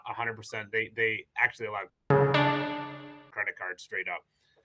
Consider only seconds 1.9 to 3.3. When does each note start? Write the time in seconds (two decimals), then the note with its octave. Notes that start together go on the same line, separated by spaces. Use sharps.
2.10 C#3
2.34 D4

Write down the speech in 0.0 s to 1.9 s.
100. percent They they actually allowed